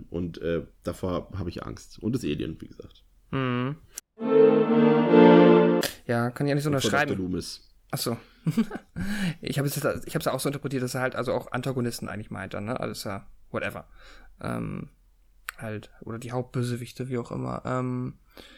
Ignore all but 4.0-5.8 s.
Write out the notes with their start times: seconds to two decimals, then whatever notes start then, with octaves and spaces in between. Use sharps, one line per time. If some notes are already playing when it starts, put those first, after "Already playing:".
4.21 D#3 A3 C4 A4
4.66 D#3 A#3 D4
5.09 F3 A#3 D4 A4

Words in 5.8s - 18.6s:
Ja, kann ich ja nicht so unterschreiben. Ach so. ich habe es ich habe es auch so interpretiert, dass er halt also auch Antagonisten eigentlich meint dann, ne? Alles ja whatever. Ähm, halt, oder die Hauptbösewichte, wie auch immer. Ähm,